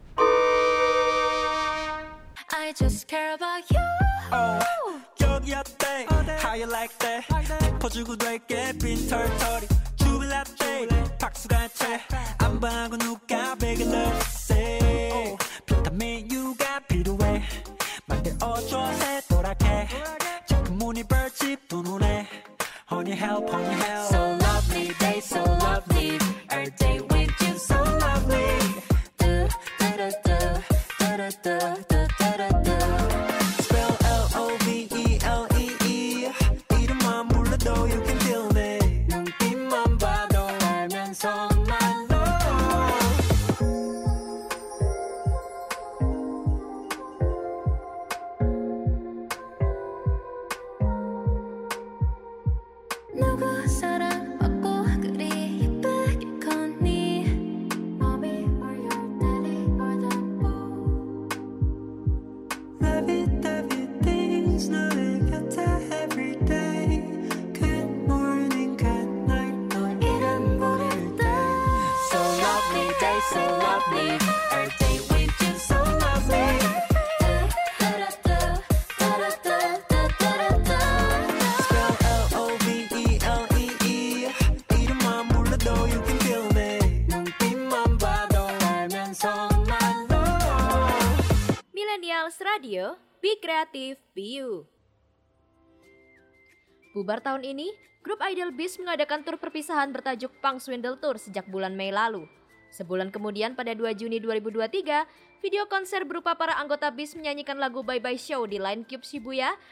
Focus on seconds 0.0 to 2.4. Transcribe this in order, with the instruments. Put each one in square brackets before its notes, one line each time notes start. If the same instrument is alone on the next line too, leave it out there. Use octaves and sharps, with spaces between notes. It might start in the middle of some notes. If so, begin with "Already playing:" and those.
[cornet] D#4 [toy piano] E4 A4 C6 [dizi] B4 [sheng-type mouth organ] D6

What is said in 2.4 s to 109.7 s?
I just care about you 여기 어때? How you like that? 짚어주고 될게 빈 털털이 주빌라떼 박수가 채안 봐고 누가 넣 어줘 새도랗게 자꾸 문이 벌집 두 눈에 Honey help, honey help So lovely day so lovely Bubar tahun ini, grup Idol Beast mengadakan tur perpisahan bertajuk Punk Swindle Tour sejak bulan Mei lalu. Sebulan kemudian pada 2 Juni 2023, video konser berupa para anggota Beast menyanyikan lagu Bye Bye Show di Line Cube Shibuya